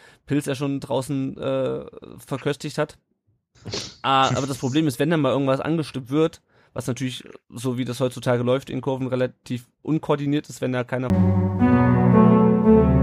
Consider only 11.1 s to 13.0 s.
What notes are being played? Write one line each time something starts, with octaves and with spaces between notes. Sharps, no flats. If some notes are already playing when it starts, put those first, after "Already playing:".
Already playing: G2 F#3
E2 B2 F#3 B3
A3
D2 C3 F#3 A3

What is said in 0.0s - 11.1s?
Pilz er schon draußen äh, verköstigt hat. ah, aber das Problem ist, wenn dann mal irgendwas angestimmt wird, was natürlich, so wie das heutzutage läuft, in Kurven relativ unkoordiniert ist, wenn da keiner